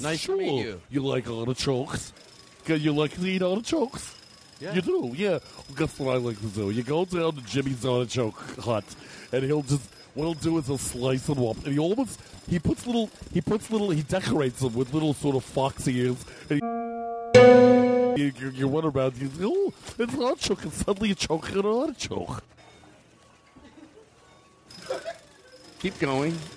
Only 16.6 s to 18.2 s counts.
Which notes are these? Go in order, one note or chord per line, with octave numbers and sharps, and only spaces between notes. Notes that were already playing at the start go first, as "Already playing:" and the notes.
Already playing: A#3
B3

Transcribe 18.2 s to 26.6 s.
you you, you run around. You say, oh, it's an artichoke, and suddenly you're choking an artichoke. Keep going.